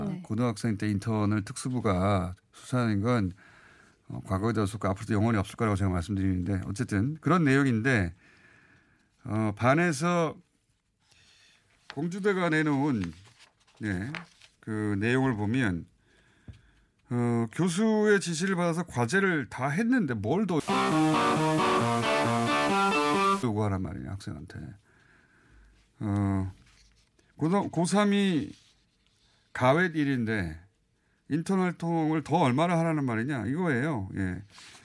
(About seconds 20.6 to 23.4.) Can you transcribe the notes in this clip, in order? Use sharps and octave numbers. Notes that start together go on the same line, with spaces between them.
G3 C4
D#3
F#3 A#3 D4
D#3
F#3 A#3 D4
A#2
A3 D4
A#2
A3 D4
G3
D4 A4
G3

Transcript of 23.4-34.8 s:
요구하란 말이냐 학생한테. 어, 고3, 고3이 가외 일인데 인턴 활동을 더 얼마나 하라는 말이냐 이거예요. 예.